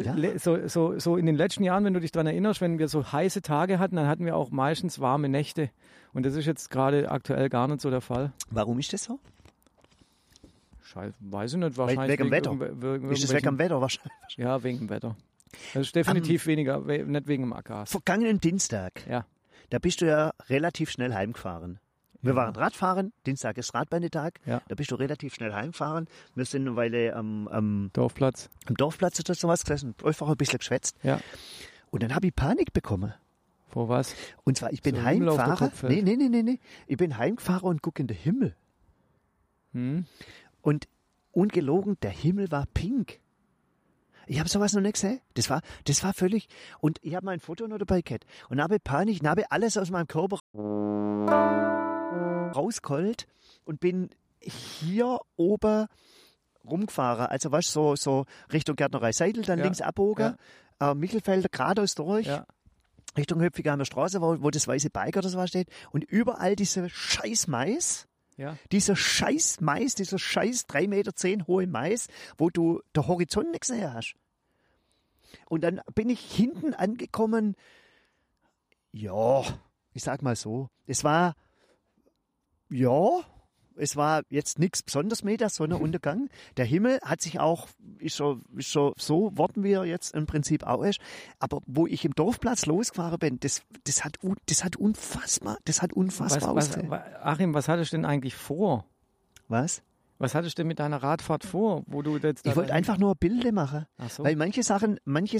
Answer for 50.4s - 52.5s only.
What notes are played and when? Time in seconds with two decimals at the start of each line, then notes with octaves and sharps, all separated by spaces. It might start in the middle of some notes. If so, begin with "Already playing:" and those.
50.56 G#2
51.28 D4 E4
52.11 F3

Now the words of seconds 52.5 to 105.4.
rausgeholt und bin hier oben rumgefahren. Also du, so, so Richtung Gärtnerei Seidel, dann Ja. links abbogen, äh, Michelfelder geradeaus durch. Ja. Richtung Höpfiger Straße, wo, wo das weiße Bike oder sowas steht. Und überall diese scheiß Mais. Ja. Dieser scheiß Mais, dieser scheiß 3,10 Meter hohe Mais, wo du der Horizont nicht gesehen hast. Und dann bin ich hinten angekommen. Ja, ich sag mal so. Es war, ja, es war jetzt nichts Besonderes mehr, der Sonnenuntergang. Der Himmel hat sich auch, ist schon, ist schon so worden, wie er jetzt im Prinzip auch ist. Aber wo ich im Dorfplatz losgefahren bin, das, das hat, das hat unfassbar, das hat Was, unfassbar was, ausgesehen. wa- Achim, was hattest du denn eigentlich vor? Was? Was hattest du denn mit deiner Radfahrt vor, wo du jetzt Ich wollte einfach nur Bilder machen. Ach so. Weil manche Sachen, manche